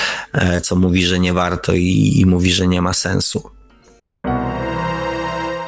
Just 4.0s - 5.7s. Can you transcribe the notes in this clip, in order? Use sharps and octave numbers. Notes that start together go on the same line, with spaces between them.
C2 B2 E3 C5 F#5 A#5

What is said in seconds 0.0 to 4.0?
e, co mówi, że nie warto i, i mówi, że nie ma sensu.